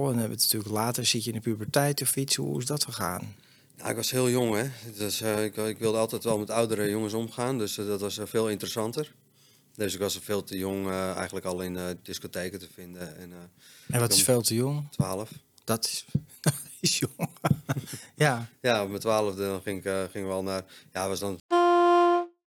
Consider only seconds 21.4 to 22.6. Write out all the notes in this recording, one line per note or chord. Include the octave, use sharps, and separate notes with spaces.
F4